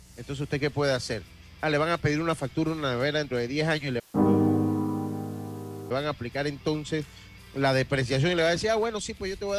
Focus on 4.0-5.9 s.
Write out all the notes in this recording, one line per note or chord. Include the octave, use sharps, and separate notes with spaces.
G#2 D#3 G3 B3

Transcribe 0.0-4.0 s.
entonces usted qué puede hacer? Ah, le van a pedir una factura, una nevera dentro de 10 años y le